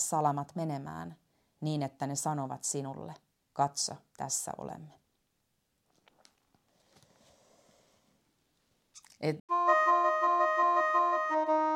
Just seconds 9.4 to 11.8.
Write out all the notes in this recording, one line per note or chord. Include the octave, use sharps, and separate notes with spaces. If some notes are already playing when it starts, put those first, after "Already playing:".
F4
D#5
F4
D#5
F4
D#5
F4
D#5
F4
D#5
D#4
D#4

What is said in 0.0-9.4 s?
salamat menemään niin, että ne sanovat sinulle, katso, tässä olemme. Et